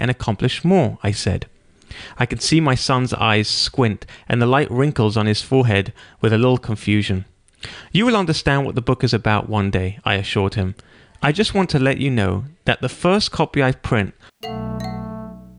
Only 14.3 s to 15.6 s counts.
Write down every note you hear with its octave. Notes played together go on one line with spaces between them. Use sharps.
B1 A3 A4 F5 F#5
A3 E5 F#5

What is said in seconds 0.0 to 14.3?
and accomplish more, I said. I could see my son's eyes squint and the light wrinkles on his forehead with a little confusion. You will understand what the book is about one day, I assured him. I just want to let you know that the first copy I print